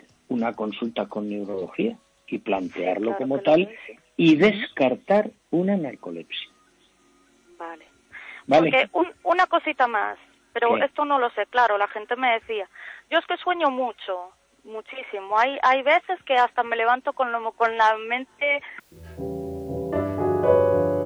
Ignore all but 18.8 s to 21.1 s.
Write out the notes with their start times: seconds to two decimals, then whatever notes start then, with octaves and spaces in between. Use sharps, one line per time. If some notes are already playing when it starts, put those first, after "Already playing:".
18.91 E2
19.17 C#3 E3 G3
19.42 E2
19.68 C#3 E3 G3
19.92 G2 D4 E4
20.17 D3 F3 F#4 G#4
20.43 G2 B4 C#5
20.68 D3 F3